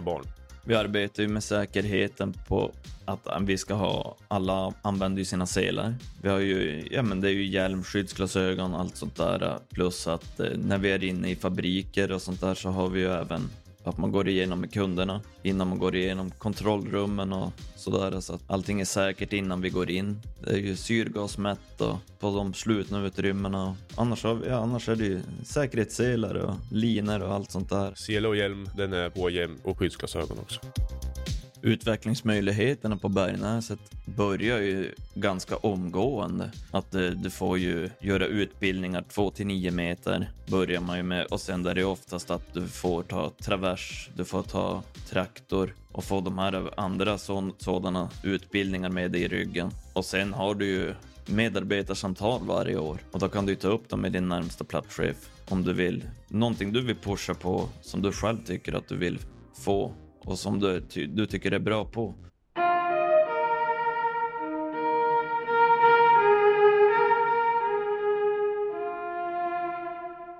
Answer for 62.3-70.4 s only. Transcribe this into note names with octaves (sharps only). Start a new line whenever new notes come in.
F4
D#5
A#4
D#4
A#4
A#4
A#4
G#4
A#4
A#4
G#4
F4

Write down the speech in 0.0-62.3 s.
barn Vi arbetar ju med säkerheten på att vi ska ha, alla använder ju sina selar. Vi har ju, ja men det är ju hjälm, skyddsglasögon, allt sånt där. Plus att eh, när vi är inne i fabriker och sånt där så har vi ju även att man går igenom med kunderna innan man går igenom kontrollrummen och sådär så att allting är säkert innan vi går in. Det är ju syrgasmätt och på de slutna utrymmena. Annars, har vi, ja, annars är det ju säkerhetsselar och liner och allt sånt där. Sele och hjälm, den är på hjälm och skyddsglasögon också. Utvecklingsmöjligheterna på Bergnäset börjar ju ganska omgående. Att eh, du, får ju göra utbildningar 2 till 9 meter börjar man ju med och sen är det oftast att du får ta travers, du får ta traktor och få de här andra så, sådana utbildningar med dig i ryggen. Och sen har du ju medarbetarsamtal varje år och då kan du ta upp dem med din närmsta platschef om du vill. Någonting du vill pusha på som du själv tycker att du vill få och som du, du tycker är bra på.